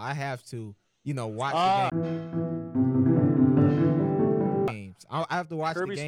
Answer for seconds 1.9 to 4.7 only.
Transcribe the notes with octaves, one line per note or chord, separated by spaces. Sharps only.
E3
E3
C3
C3
E3
D3
C3
D3
E3
G3
A3
G3